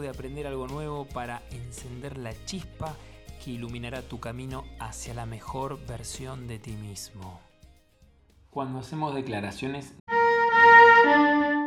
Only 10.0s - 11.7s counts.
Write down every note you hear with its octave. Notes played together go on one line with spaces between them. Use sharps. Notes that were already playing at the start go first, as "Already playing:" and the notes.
A#4
A#4
D4